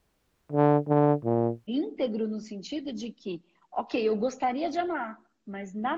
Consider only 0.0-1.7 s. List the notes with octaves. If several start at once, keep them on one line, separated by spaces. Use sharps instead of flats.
D3
D3
A#2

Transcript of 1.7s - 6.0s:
íntegro no sentido de que, ok, eu gostaria de amar, mas na